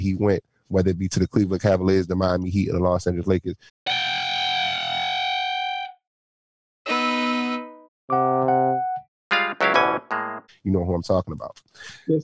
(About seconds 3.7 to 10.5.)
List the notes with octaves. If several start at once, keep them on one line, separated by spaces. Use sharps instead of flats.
F#5 G5
B3 D#4 B4 E6
C3 F#5 D6
F#5
G3 G#3 F4 D5 F5
C#2 F#3 C#4 E4 G4 F5
A1 D2 B2 E3 C#4 G#5
A2 G#3 A#3